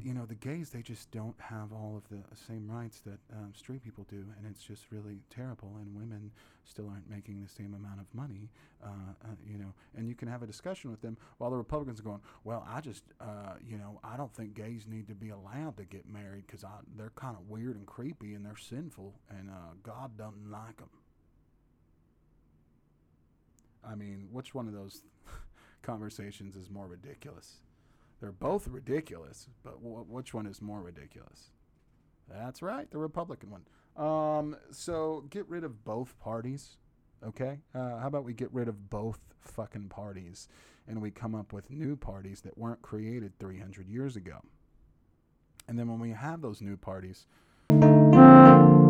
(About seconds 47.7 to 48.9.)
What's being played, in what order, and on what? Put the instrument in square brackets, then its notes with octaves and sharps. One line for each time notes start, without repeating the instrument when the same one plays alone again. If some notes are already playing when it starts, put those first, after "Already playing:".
Already playing: [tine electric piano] D3 A3 D#4
D3 A3 D#4
[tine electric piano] D3 F3 A#3 F4 [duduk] C4
[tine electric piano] D3 F3 A#3 F4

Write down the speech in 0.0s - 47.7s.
you know, the gays, they just don't have all of the same rights that um, straight people do, and it's just really terrible, and women still aren't making the same amount of money, uh, uh, you know, and you can have a discussion with them while the Republicans are going, well, I just, uh, you know, I don't think gays need to be allowed to get married because they're kind of weird and creepy and they're sinful, and uh, God doesn't like them. I mean, which one of those conversations is more ridiculous? They're both ridiculous, but w- which one is more ridiculous? That's right, the Republican one. Um, so get rid of both parties, okay? Uh, how about we get rid of both fucking parties and we come up with new parties that weren't created 300 years ago? And then when we have those new parties